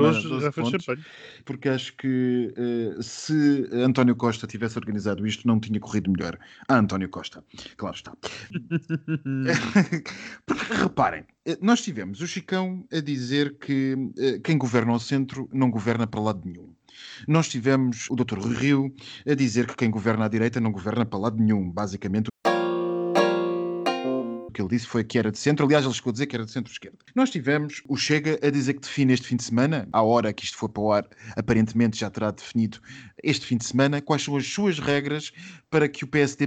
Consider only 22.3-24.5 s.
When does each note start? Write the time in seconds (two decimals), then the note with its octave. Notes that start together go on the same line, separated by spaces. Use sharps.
22.45 F3 G3 A#3 F4 A#4 C#5
23.15 G3 A#3 F4 A#4 C#5
23.86 C4 F4 A#4
24.04 C3
24.22 A#2